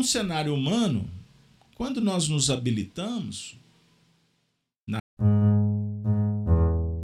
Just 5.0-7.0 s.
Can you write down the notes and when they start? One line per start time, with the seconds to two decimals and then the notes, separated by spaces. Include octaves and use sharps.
5.20 G#2
6.05 G#2
6.47 E2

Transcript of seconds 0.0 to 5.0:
cenário humano, quando nós nos habilitamos na